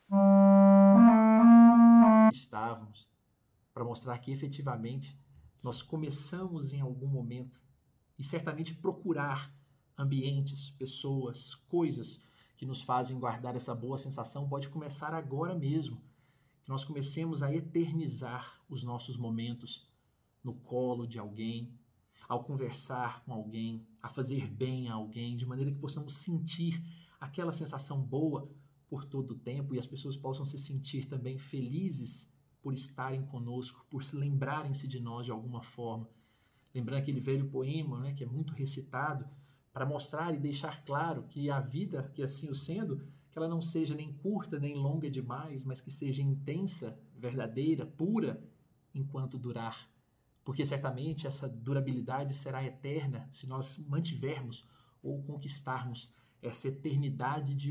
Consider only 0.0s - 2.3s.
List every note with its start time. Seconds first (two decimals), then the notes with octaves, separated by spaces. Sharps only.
0.11 G3
0.94 A#3
1.07 A3
1.38 A#3
1.70 A#3
2.01 A3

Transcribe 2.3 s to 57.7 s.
estávamos, para mostrar que efetivamente nós começamos em algum momento e certamente procurar ambientes, pessoas, coisas que nos fazem guardar essa boa sensação pode começar agora mesmo. Que nós comecemos a eternizar os nossos momentos no colo de alguém, ao conversar com alguém, a fazer bem a alguém, de maneira que possamos sentir aquela sensação boa por todo o tempo e as pessoas possam se sentir também felizes por estarem conosco, por se lembrarem-se de nós de alguma forma. Lembrando aquele velho poema, né, que é muito recitado, para mostrar e deixar claro que a vida, que assim o sendo, que ela não seja nem curta nem longa demais, mas que seja intensa, verdadeira, pura, enquanto durar porque certamente essa durabilidade será eterna se nós mantivermos ou conquistarmos essa eternidade de